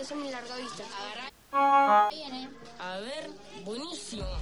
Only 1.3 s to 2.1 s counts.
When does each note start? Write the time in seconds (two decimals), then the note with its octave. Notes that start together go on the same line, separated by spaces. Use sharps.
1.54 C#4 G#5
1.71 C#4
1.87 G#3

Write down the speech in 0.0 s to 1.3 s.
que son mi larga vista. Agarra